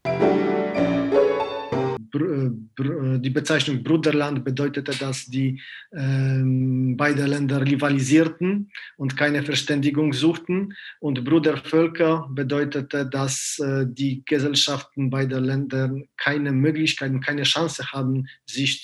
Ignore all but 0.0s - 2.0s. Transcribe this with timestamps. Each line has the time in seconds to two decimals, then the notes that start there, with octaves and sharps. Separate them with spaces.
0.05 F1 E5 D7
0.20 E3 F#3 G3 A3 D4 F#4
0.74 A#1 C#4 D5 D7
1.12 G#4 A4 B4 C#5
1.40 A5
1.72 C3 A#3 C4